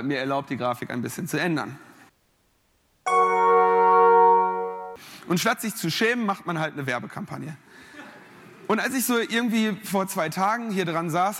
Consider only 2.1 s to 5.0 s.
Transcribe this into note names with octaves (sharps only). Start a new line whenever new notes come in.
F#3 A#4 F#5 C#6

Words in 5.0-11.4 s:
Und statt sich zu schämen, macht man halt eine Werbekampagne. Und als ich so irgendwie vor zwei Tagen hier dran saß